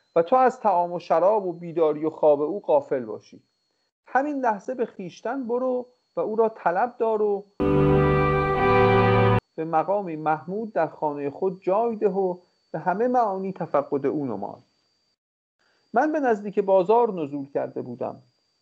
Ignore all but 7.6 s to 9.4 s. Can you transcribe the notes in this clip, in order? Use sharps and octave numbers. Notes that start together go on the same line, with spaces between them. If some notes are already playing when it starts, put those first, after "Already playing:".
Already playing: D2 D3 G3 B3
G4
A2 F#3 B3 G4